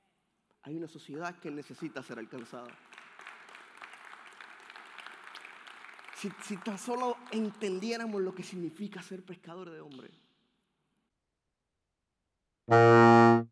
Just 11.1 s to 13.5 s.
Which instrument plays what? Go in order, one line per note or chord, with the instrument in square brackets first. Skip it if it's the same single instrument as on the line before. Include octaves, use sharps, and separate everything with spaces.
[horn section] A#2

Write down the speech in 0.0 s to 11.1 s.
Hay una sociedad que necesita ser alcanzada. Si, si, tan solo entendiéramos lo que significa ser pescador de hombre.